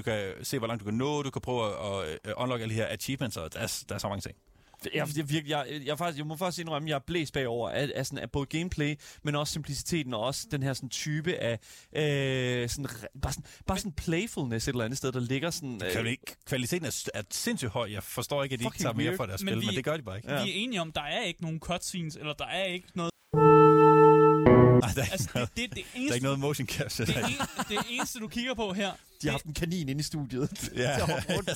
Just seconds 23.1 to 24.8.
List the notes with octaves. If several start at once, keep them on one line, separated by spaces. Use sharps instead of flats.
D#3 A4
B2